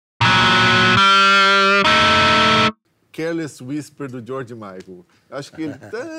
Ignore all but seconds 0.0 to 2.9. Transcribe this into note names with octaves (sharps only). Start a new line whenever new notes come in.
A#2 F#3
G3
A3 D#4